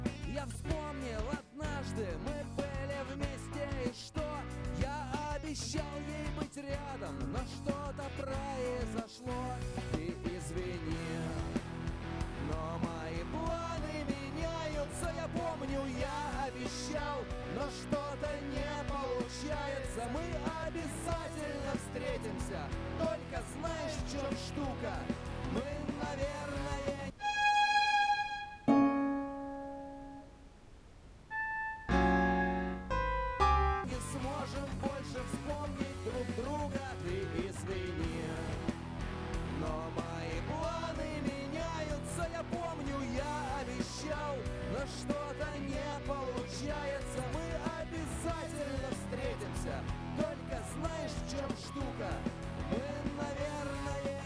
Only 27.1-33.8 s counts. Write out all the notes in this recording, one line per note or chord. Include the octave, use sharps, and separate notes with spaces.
G#5
C#4 D#5
A5
B1 A#2 F#3 C#4 G#5
G#1 B4 C5
C#2 C4 G4 G#5 D6